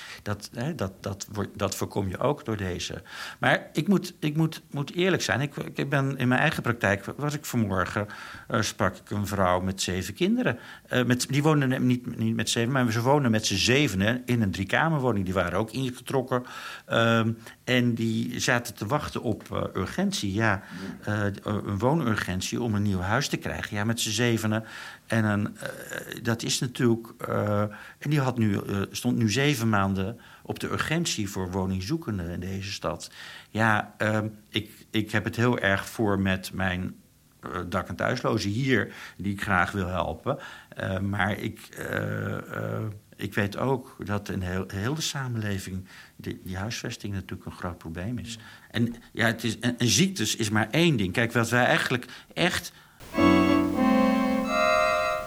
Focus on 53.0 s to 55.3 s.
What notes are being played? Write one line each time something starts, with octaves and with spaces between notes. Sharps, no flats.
F#2 B3 D4 E4 C#5 C#6
G3 A3 C4 C5 C#5
C5 D#5 F5 D6 E6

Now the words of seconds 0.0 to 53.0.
Dat, dat, dat, dat voorkom je ook door deze. Maar ik moet, ik moet, moet eerlijk zijn. Ik, ik ben in mijn eigen praktijk, was ik vanmorgen, uh, sprak ik een vrouw met zeven kinderen. Uh, met, die wonen niet, niet met zeven, maar ze wonen met z'n zevenen in een driekamerwoning. Die waren ook ingetrokken. Uh, en die zaten te wachten op uh, urgentie. Ja, een woonurgentie om een nieuw huis te krijgen. Ja, met z'n zevenen. En een, dat is natuurlijk. en die had nu, stond nu zeven maanden op de urgentie voor woningzoekenden in deze stad. Ja, uh, ik, ik heb het heel erg voor met mijn uh, dak- en thuislozen hier, die ik graag wil helpen. Uh, maar ik, uh, ik weet ook dat in heel, de samenleving die, huisvesting natuurlijk een groot probleem is. En ja, het is, en, en ziektes is maar één ding. Kijk, wat wij eigenlijk echt